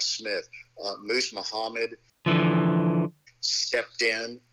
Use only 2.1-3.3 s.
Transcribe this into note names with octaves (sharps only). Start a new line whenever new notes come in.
D3 E3 F3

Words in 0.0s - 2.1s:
Smith. Uh, Moose Muhammad